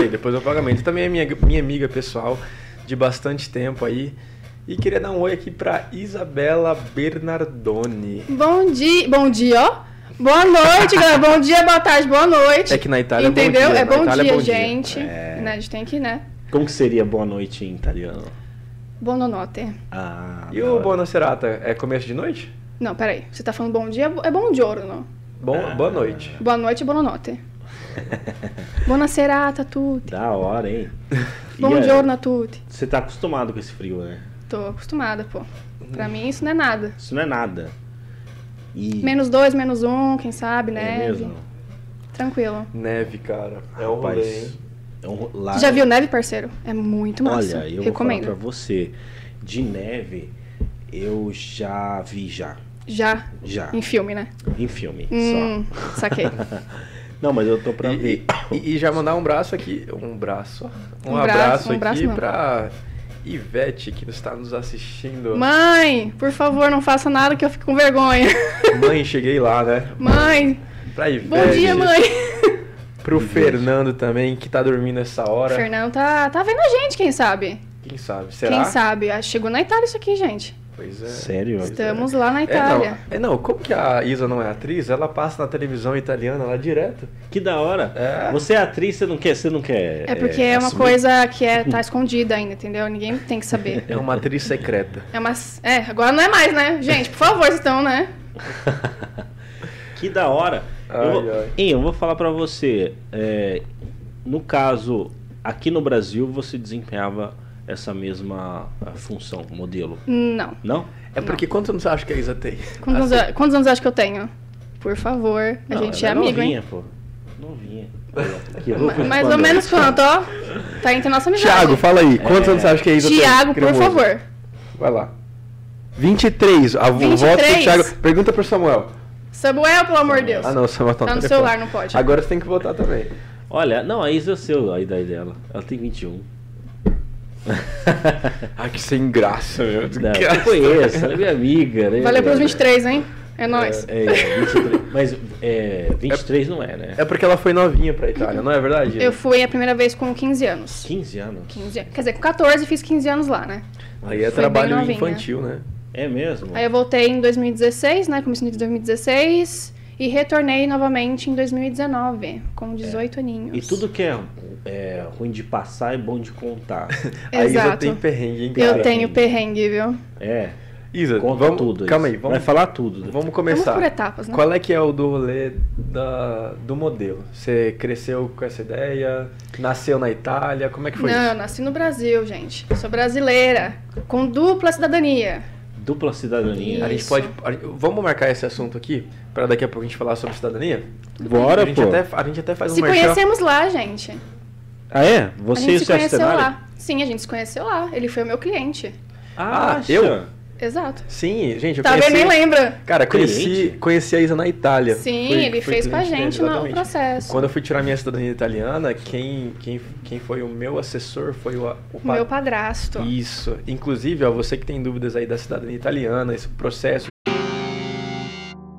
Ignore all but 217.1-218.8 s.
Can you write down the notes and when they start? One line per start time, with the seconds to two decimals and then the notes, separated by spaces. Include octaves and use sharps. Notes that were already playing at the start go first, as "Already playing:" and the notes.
217.27 D#2 C3 F#3 G#3 G4 F5 G5